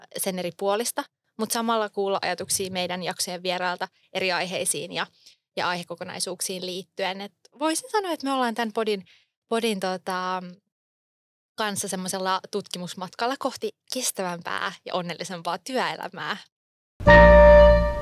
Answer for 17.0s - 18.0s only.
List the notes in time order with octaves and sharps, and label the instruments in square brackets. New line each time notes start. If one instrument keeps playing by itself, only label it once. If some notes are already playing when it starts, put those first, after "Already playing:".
[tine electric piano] A#1 A#5 A#6 [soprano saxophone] D5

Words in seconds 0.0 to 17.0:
sen eri puolista, mutta samalla kuulla ajatuksia meidän jaksojen vierailta eri aiheisiin ja, ja aihekokonaisuuksiin liittyen. Et voisin sanoa, että me ollaan tämän podin, podin tota, kanssa semmoisella tutkimusmatkalla kohti kestävämpää ja onnellisempaa työelämää.